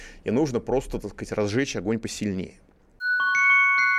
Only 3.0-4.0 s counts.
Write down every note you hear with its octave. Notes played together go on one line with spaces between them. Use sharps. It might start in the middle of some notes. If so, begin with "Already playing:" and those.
Already playing: F#6
C#6
C#7
C#6
F#6 C7